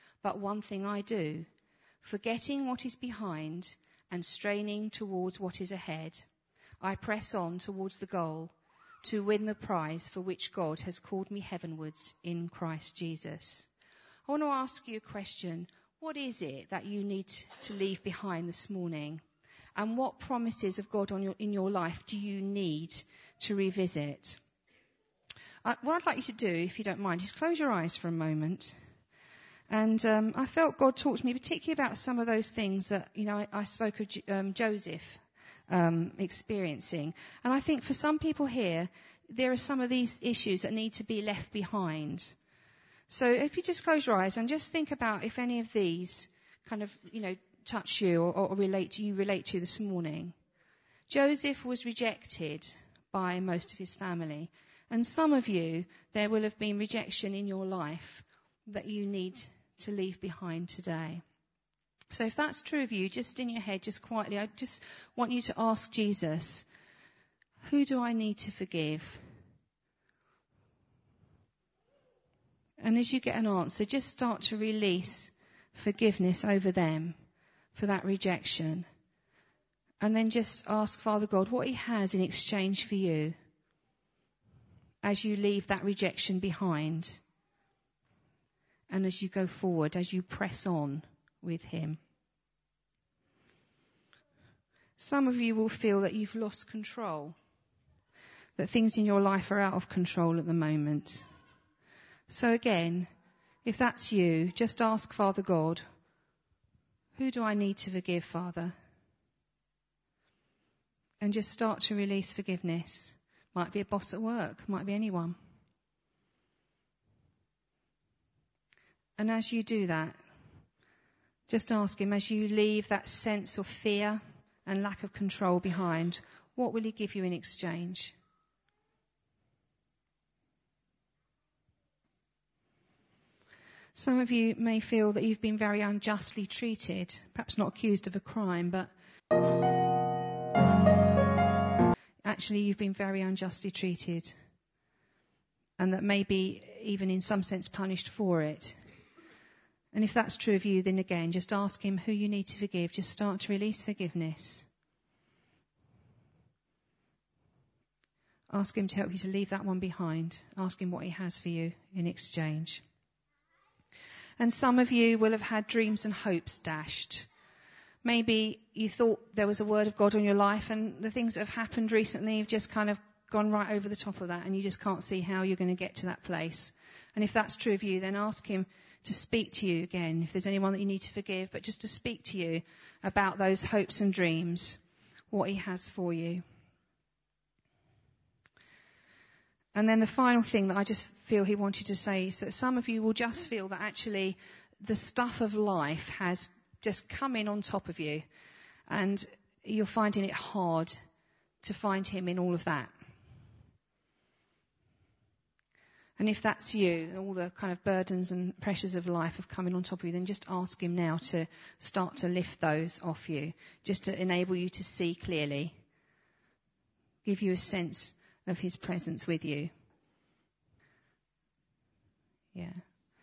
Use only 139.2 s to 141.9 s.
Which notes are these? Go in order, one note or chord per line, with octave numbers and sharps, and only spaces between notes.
C3 F3 A#3 D#5
F#5
F#2 C#3 G#3 F5
D#5
C#5
F5
A#2 F3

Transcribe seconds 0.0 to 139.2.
But one thing I do, forgetting what is behind and straining towards what is ahead, I press on towards the goal to win the prize for which God has called me heavenwards in Christ Jesus. I want to ask you a question. What is it that you need to leave behind this morning? And what promises of God your, in your life do you need to revisit? Uh, what I'd like you to do, if you don't mind, is close your eyes for a moment. And um, I felt God talked to me particularly about some of those things that, you know, I, I spoke of um, Joseph um, experiencing. And I think for some people here, there are some of these issues that need to be left behind. So if you just close your eyes and just think about if any of these kind of, you know, touch you or, or relate to you relate to this morning. Joseph was rejected by most of his family. And some of you, there will have been rejection in your life that you need to leave behind today. So if that's true of you, just in your head, just quietly, I just want you to ask Jesus, who do I need to forgive? And as you get an answer, just start to release forgiveness over them for that rejection. And then just ask Father God what He has in exchange for you as you leave that rejection behind and as you go forward, as you press on with Him. Some of you will feel that you've lost control, that things in your life are out of control at the moment. So again, if that's you, just ask Father God, who do I need to forgive, Father? And just start to release forgiveness. Might be a boss at work, might be anyone. And as you do that, just ask Him, as you leave that sense of fear and lack of control behind, what will He give you in exchange? Some of you may feel that you've been very unjustly treated, perhaps not accused of a crime, but